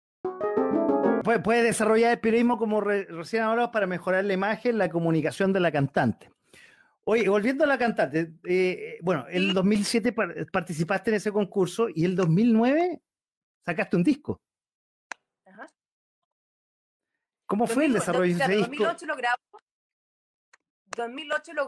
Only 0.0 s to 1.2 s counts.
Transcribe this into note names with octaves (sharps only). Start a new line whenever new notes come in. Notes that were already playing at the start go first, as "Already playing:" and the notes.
F#4
G#4 D#5
C4 G4 A4
G#3 D4 E4
C#4 G#4
A3 C4 F#4 G4 A#4 C#5